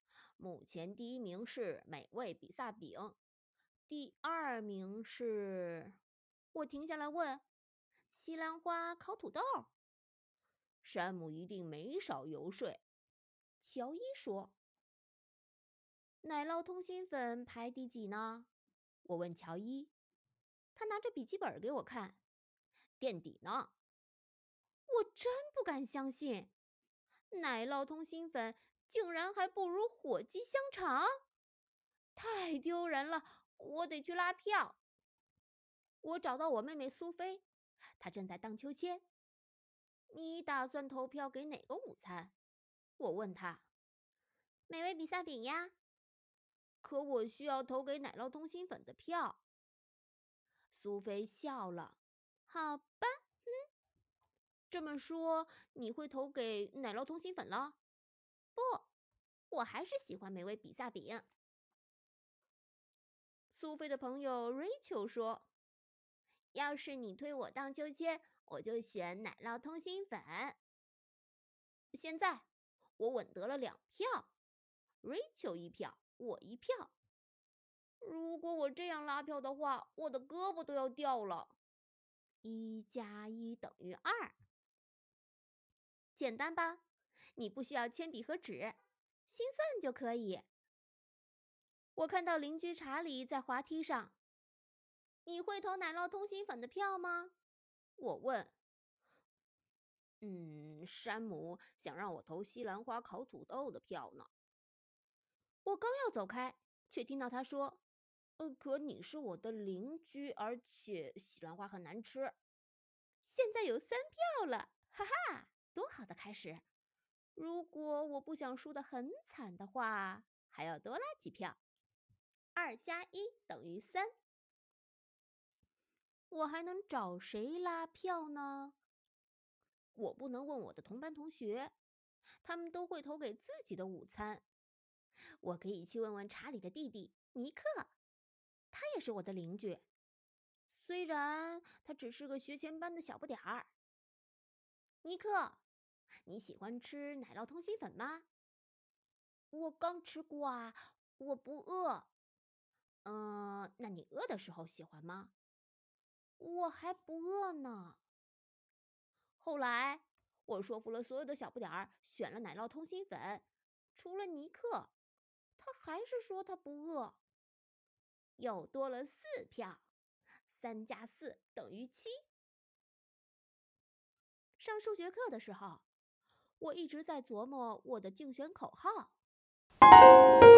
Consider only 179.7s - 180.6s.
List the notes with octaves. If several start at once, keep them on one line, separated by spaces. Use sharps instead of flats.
G#5 C6
F#5 A#5
C5
A#4